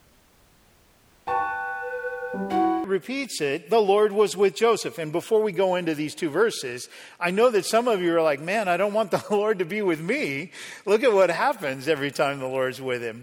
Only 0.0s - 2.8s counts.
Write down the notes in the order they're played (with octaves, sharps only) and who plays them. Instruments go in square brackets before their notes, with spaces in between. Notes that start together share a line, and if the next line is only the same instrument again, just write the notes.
[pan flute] B4 [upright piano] G5 A5 C#6
[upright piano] G3
[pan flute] E4 [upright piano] F#4 F#5